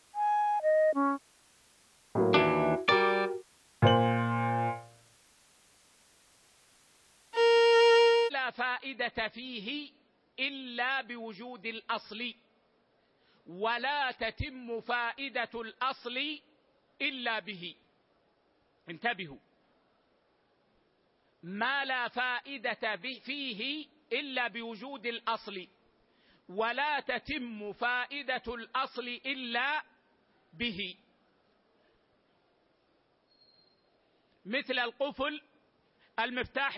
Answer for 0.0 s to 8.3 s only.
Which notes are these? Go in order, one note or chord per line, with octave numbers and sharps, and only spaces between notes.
G#5
D#5
C#4
A2 F#3 A#3
D#2 E3 D4 E4 F#4
G3 F#4 G4 A#4 D5
A#2 C5 F#7
A#4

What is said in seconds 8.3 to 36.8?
لا فائدة فيه إلا بوجود الأصل. ولا تتم فائدة الأصل إلا به. انتبهوا. ما لا فائدة فيه إلا بوجود الأصل ولا تتم فائدة الأصل إلا به. مثل القفل المفتاح